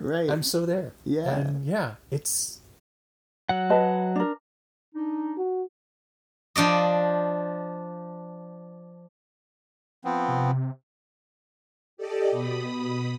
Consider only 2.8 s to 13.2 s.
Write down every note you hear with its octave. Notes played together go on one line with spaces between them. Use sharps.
F#3 F#5
B4 D#5 A5
D4 A#4
D4 D#4
F#4
F3 D4 D5 D#5
F3 B3 C4
C3
G4 A4 D5 D#5
B2 B5 D#6